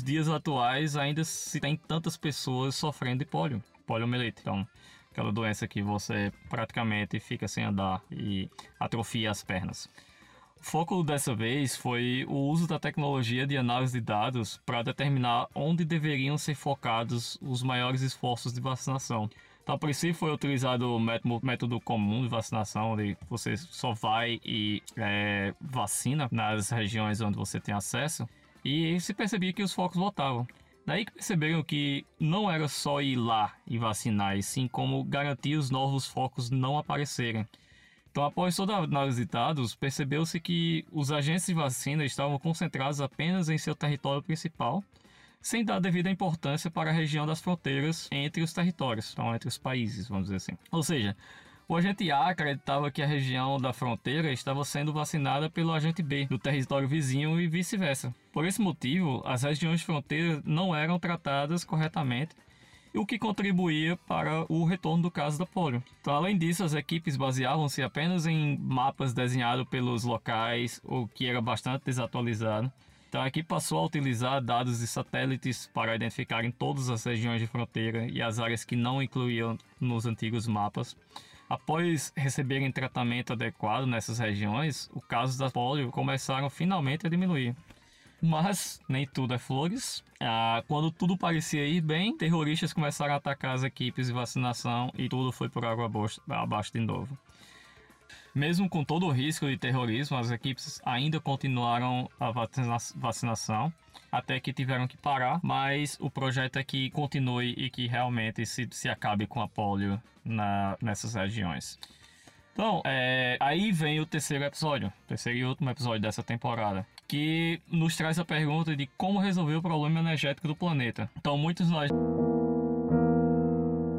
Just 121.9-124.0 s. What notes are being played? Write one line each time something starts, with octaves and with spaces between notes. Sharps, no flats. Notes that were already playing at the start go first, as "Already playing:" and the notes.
Already playing: E2 E3 A#3
E2 E3 A#3
E2 E3 A#3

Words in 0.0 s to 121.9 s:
dias atuais ainda se tem tantas pessoas sofrendo de polio, poliomielite. Então, aquela doença que você praticamente fica sem andar e atrofia as pernas. O foco dessa vez foi o uso da tecnologia de análise de dados para determinar onde deveriam ser focados os maiores esforços de vacinação. Então, por si foi utilizado o método, método comum de vacinação, onde você só vai e é, vacina nas regiões onde você tem acesso. E se percebia que os focos voltavam. Daí que perceberam que não era só ir lá e vacinar, e sim como garantir os novos focos não aparecerem. Então, após toda a análise de dados, percebeu-se que os agentes de vacina estavam concentrados apenas em seu território principal sem dar devida importância para a região das fronteiras entre os territórios, então entre os países, vamos dizer assim. Ou seja, o agente A acreditava que a região da fronteira estava sendo vacinada pelo agente B do território vizinho e vice-versa. Por esse motivo, as regiões de fronteira não eram tratadas corretamente o que contribuía para o retorno do caso da polio. Então, além disso, as equipes baseavam-se apenas em mapas desenhados pelos locais, o que era bastante desatualizado. Então, a equipe passou a utilizar dados de satélites para identificarem todas as regiões de fronteira e as áreas que não incluíam nos antigos mapas. Após receberem tratamento adequado nessas regiões, os casos da polio começaram finalmente a diminuir. Mas nem tudo é flores. Ah, quando tudo parecia ir bem, terroristas começaram a atacar as equipes de vacinação e tudo foi por água abaixo de novo. Mesmo com todo o risco de terrorismo, as equipes ainda continuaram a vacinação até que tiveram que parar, mas o projeto é que continue e que realmente se, se acabe com a polio na, nessas regiões. Então, é, aí vem o terceiro episódio, terceiro e último episódio dessa temporada, que nos traz a pergunta de como resolver o problema energético do planeta. Então, muitos nós